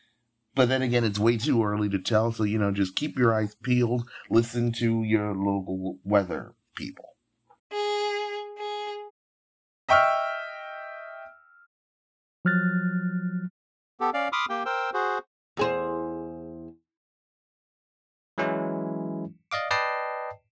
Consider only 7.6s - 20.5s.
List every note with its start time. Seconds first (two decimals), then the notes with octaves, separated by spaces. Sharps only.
7.72 G#4
8.56 G#4
9.89 D#5 E5 G5 C#6 E6 F6
12.45 F3 F#3 F6 F#6 A6
14.00 B3 G4 A4
14.14 C#4 D5 F5
14.33 B5 C6 D6 D#6 F6
14.49 A#3 G4 G5
14.65 A#4 C5 G5 E6
14.94 F#4 G#4 C5
15.57 E2 G#4 C5
18.38 E3 F#3 G#3 C#4 E4
19.51 D5 D#5 F5 D6
19.71 B4 D5 D#5 G5 A5 C7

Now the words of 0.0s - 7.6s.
But then again, it's way too early to tell. So, you know, just keep your eyes peeled. Listen to your local weather people.